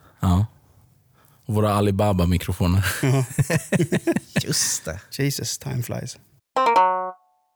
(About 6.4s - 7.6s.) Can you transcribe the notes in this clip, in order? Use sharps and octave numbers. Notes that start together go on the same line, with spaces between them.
C4
A#3
F#3